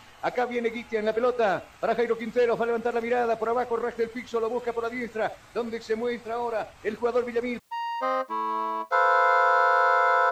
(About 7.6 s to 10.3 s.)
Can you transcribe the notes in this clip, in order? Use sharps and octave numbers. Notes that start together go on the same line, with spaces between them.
A#5
C4 C5 D#5
A3 E4
A4 B4 C5 F5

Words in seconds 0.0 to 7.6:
Acá viene Guitian, la pelota para Jairo Quintero, va a levantar la mirada por abajo, rasga el fixo, lo busca por la diestra, donde se muestra ahora el jugador Villamil,